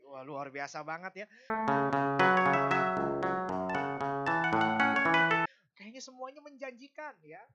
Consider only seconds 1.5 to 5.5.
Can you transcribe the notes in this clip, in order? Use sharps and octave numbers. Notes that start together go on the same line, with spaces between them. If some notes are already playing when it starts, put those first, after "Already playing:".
Already playing: A3
C#3
C#3
F#3 B4
C#5
C#3
E5
F#3 E5
C#2
F#3
F#2
A5
C#3 F#5
C#3
E3 A5
F#5
A2
F#5
C#4 F#5
C#5
E3
B4
A4